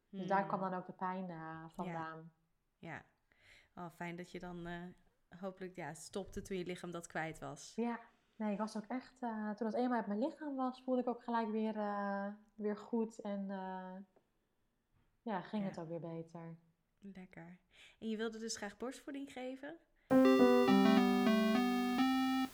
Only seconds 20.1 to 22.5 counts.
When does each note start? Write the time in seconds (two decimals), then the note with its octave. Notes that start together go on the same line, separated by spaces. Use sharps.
20.11 C4
20.25 G4
20.39 B3
20.68 G3 C4
20.85 A3
20.97 B3
21.27 A3
21.55 B3
21.98 C4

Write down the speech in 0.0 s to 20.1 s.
Dus hmm. daar kwam dan ook de pijn vandaan. Ja. ja. Oh, fijn dat je dan hopelijk ja, stopte toen je lichaam dat kwijt was. Ja, Nee, ik was ook echt, uh, toen het eenmaal uit mijn lichaam was, voelde ik ook gelijk weer, weer goed en ja, ging ja. het ook weer beter. Lekker. En je wilde dus graag borstvoeding geven?